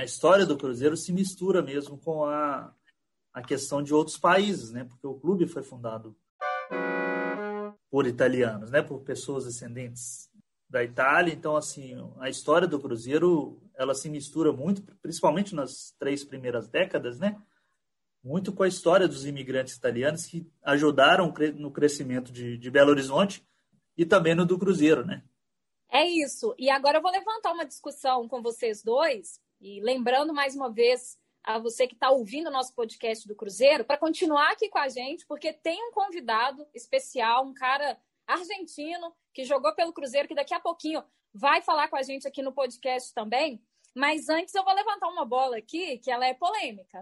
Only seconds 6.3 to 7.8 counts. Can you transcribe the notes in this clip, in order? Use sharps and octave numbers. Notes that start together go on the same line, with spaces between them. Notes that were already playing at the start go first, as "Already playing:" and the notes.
C5 D5 F#5
F3 F#3 G#3 C#4 G#4 B4
G#3